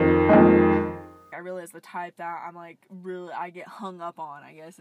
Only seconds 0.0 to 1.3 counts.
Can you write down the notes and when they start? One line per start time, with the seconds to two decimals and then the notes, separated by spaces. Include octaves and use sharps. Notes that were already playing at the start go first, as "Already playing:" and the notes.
Already playing: F2 D#3
0.29 F2 D#3 G#3